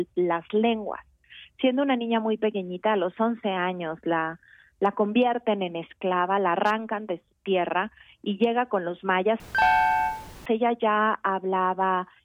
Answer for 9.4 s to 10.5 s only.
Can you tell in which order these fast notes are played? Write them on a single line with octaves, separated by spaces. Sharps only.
G6 A5 F#5